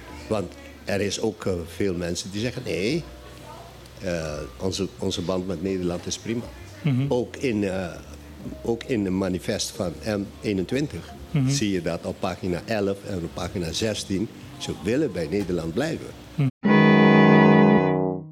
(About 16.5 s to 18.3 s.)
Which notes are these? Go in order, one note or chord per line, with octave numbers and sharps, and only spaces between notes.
F#2 D#3 G#3 B4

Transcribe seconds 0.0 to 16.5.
Want er is ook eh, veel mensen die zeggen nee, onze, onze band met Nederland is prima. ook, in, ook in het manifest van M21 zie je dat op pagina 11 en op pagina 16. Ze willen bij Nederland blijven.